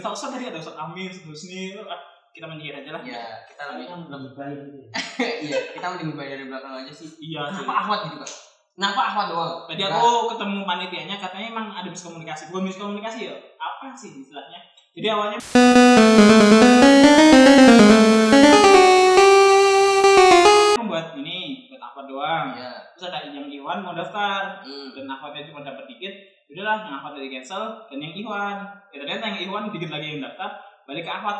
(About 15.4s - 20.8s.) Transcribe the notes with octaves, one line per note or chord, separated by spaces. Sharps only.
B3
B3
A3
G#3
A3
G#3
A3
B3
C#4
D4
D#4
C4
C#4
C4
A#3
G#3
A3
C#4
D4
G#4
G4
F#4
G4
G4
F#4
F4
G#4